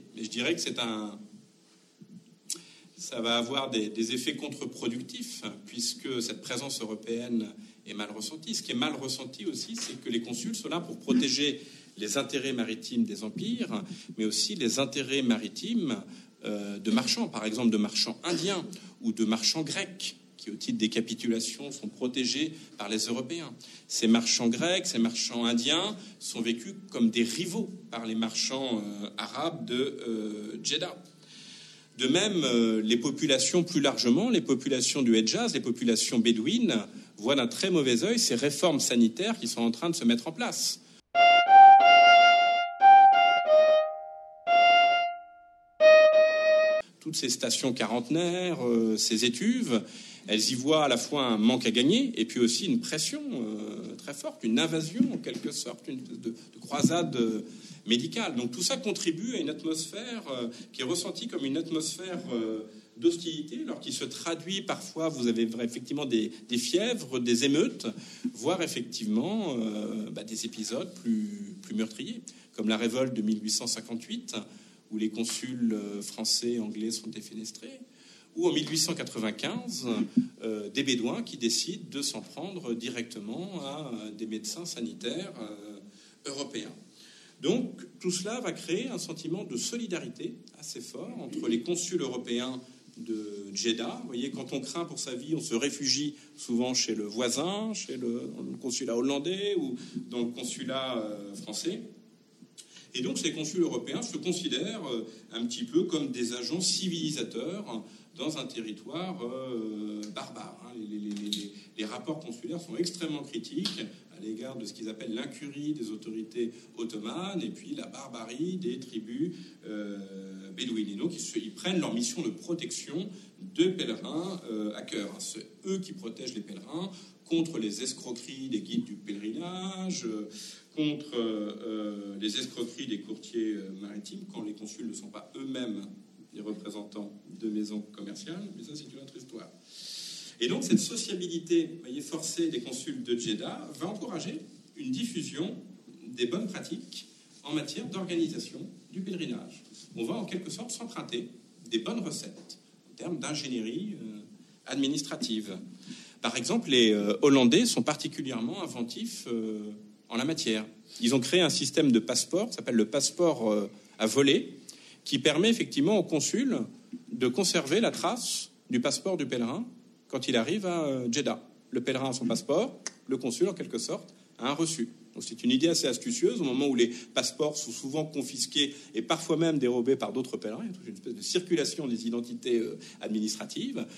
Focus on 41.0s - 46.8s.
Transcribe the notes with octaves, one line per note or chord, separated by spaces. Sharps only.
F5
G5
F5
G5
F5
D#5
F5
D#5
D#5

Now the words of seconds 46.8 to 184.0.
Toutes ces stations quarantenaires, ces étuves, elles y voient à la fois un manque à gagner et puis aussi une pression euh, très forte, une invasion en quelque sorte, une de, croisade euh, médicale. Donc tout ça contribue à une atmosphère euh, qui est ressentie comme une atmosphère d'hostilité, alors qui se traduit parfois, vous avez effectivement des, fièvres, des émeutes, voire effectivement bah, des épisodes plus, plus meurtriers, comme la révolte de 1858, où les consuls français et anglais sont défenestrés, ou en 1895, euh, des Bédouins qui décident de s'en prendre directement à euh, des médecins sanitaires euh, européens. Donc tout cela va créer un sentiment de solidarité assez fort entre les consuls européens de Jeddah. Vous voyez, quand on craint pour sa vie, on se réfugie souvent chez le voisin, chez le, consulat hollandais ou dans le consulat français. Et donc ces consuls européens se considèrent un petit peu comme des agents civilisateurs dans un territoire euh, barbare. Hein. Les, rapports consulaires sont extrêmement critiques à l'égard de ce qu'ils appellent l'incurie des autorités ottomanes et puis la barbarie des tribus euh, bédouines. Et ils, prennent leur mission de protection de pèlerins euh, à cœur. Hein. C'est eux qui protègent les pèlerins contre les escroqueries des guides du pèlerinage, contre les escroqueries des courtiers maritimes, quand les consuls ne sont pas eux-mêmes des représentants de maisons commerciales, mais ça c'est une autre histoire. Et donc cette sociabilité voyez, forcée des consuls de Jeddah va encourager une diffusion des bonnes pratiques en matière d'organisation du pèlerinage. On va en quelque sorte s'emprunter des bonnes recettes en termes d'ingénierie euh, administrative. Par exemple, les euh, Hollandais sont particulièrement inventifs euh, en la matière. Ils ont créé un système de passeport, s'appelle le passeport à voler, qui permet effectivement au consul de conserver la trace du passeport du pèlerin quand il arrive à euh, Jeddah. Le pèlerin a son passeport, le consul, en quelque sorte, a un reçu. c'est une idée assez astucieuse au moment où les passeports sont souvent confisqués et parfois même dérobés par d'autres pèlerins. Il y a une espèce de circulation des identités euh, administratives.